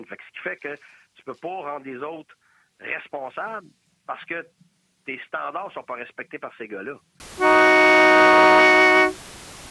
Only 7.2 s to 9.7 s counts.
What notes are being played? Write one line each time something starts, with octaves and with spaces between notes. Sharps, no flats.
D#4 F#4